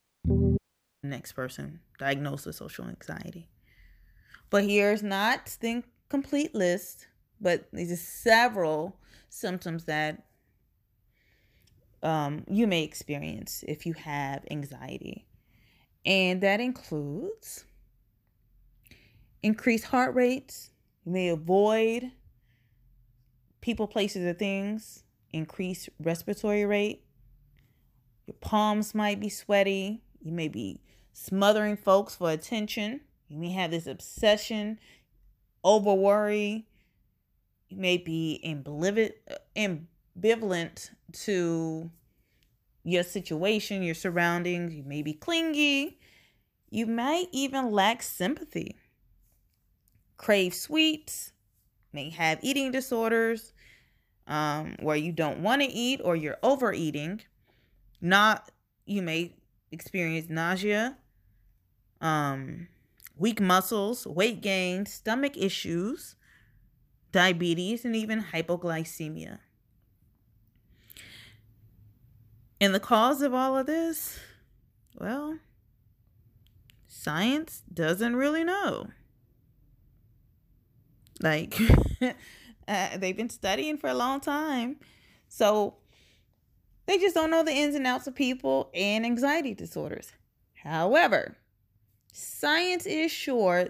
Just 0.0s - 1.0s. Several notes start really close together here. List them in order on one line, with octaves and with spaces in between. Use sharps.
E2 B2 G3